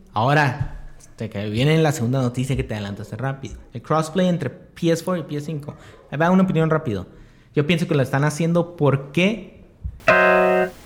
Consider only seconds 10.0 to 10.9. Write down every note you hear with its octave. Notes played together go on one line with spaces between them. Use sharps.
F#3 C5 D#5 E5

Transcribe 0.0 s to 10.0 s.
Ahora, te que viene la segunda noticia que te adelantaste rápido. El crossplay entre PS4 y PS5. Ahí va una opinión rápido. Yo pienso que lo están haciendo porque